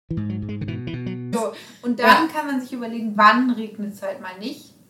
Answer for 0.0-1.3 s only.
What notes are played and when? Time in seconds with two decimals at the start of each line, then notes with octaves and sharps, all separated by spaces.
0.11 E3
0.17 G#2
0.30 F#3
0.42 G#2
0.49 G#3
0.61 D3
0.68 B2 E3
0.87 E3
0.93 B2
1.06 F#3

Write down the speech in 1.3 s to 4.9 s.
So. Und dann kann man sich überlegen, wann regnet es halt mal nicht.